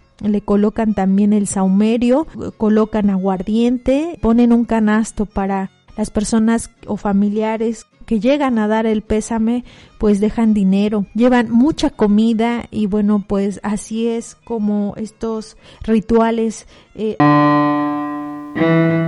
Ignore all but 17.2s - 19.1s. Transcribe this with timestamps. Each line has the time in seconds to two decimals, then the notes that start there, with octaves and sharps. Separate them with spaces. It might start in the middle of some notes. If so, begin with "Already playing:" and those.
Already playing: D3
18.57 E3